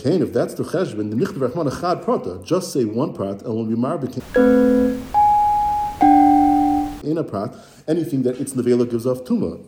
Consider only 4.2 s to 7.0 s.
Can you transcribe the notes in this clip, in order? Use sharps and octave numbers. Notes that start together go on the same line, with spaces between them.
A3 C4 B4 G#6
G#5
D4 F#5 G5